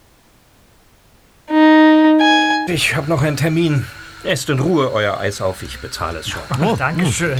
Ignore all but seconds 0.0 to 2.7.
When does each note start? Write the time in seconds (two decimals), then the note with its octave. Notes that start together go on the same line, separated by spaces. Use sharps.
1.51 D#4
2.21 G#5